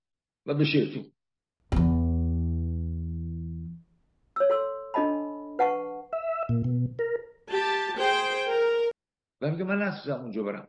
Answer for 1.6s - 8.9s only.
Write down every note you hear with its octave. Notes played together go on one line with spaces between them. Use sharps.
E2 E3
C#5 E6
A4 C6 E6
D4 A4 D#5 A5 B5
B4 F#5 A5 C#6
E5
A#2
B2
A#4
G4 A5
G#4 C5 G5
A#4